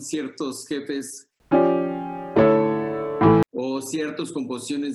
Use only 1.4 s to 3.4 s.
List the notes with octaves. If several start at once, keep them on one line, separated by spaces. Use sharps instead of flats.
F3 C#4 G4 D5
D3 A3 E4 A4 C#5
A2 E3 A3